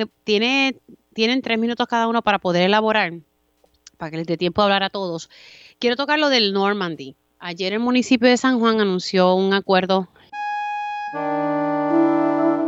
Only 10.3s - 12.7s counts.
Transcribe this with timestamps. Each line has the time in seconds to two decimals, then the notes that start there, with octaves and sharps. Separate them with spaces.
10.33 G#5
11.14 D#3 D4
11.89 E4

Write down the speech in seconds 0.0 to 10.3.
tiene, tienen tres minutos cada uno para poder elaborar, para que les dé tiempo de hablar a todos. Quiero tocar lo del Normandy. Ayer el municipio de San Juan anunció un acuerdo